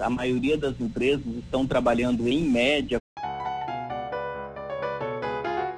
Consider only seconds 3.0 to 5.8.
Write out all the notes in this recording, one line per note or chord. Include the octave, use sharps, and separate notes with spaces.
G#5
C#2 F#5 A5
B5
C#2 F#5 A5
A5
B2 F5 G#5
C#2 D5 F#5
C#2 B4 D5
C#2
C#2 D5
C#5
C#2 B4 D5
B2 A4 C#5
C#2 G#4 B4
C#2 F4 G#4
F#4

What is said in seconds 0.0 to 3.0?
a maioria das empresas estão trabalhando em média